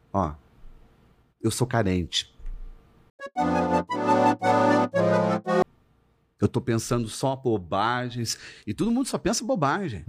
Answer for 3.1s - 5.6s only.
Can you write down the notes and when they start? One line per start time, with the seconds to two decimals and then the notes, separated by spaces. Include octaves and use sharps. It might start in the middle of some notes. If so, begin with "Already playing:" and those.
3.20 C#5
3.37 F2 F3 B3 D4 F#5
3.54 G#5
3.73 A5
3.90 A2 F#3 B3 D4 B5
4.07 A5
4.25 A5
4.42 A2 F#3 B3 D4 F#5
4.69 D5
4.94 A2 F3 G#3 C#5
5.12 B4
5.29 A4
5.47 F3 G#3 F#4